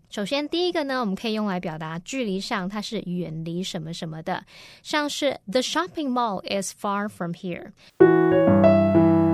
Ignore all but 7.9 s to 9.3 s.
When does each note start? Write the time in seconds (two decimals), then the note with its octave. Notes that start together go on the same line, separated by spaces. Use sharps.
8.00 E3 F#4
8.32 C#5
8.47 G2
8.64 E5
8.95 E3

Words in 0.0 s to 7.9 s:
首先，第一个呢，我们可以用来表达距离上它是远离什么什么的，像是 The shopping mall is far from here。